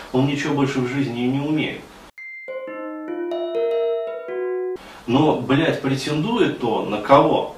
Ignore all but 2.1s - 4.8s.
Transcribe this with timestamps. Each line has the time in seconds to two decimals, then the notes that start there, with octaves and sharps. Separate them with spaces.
2.18 C7
2.48 C5
2.67 D#4
3.08 F4
3.32 E5
3.55 A#4
3.71 E5
4.07 B4
4.28 F#4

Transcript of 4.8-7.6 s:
Но, блядь, претендует то на кого?